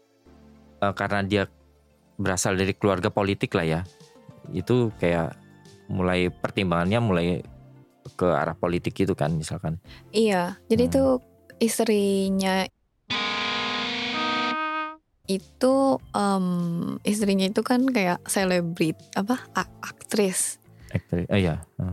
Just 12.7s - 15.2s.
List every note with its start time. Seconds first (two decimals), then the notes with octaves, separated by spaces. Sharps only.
13.11 G#3 B3 A#4
14.14 D#4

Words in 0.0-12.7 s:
eh, karena dia berasal dari keluarga politik lah ya. Itu kayak mulai pertimbangannya mulai ke arah politik itu kan misalkan. Iya, jadi Hmm. tuh istrinya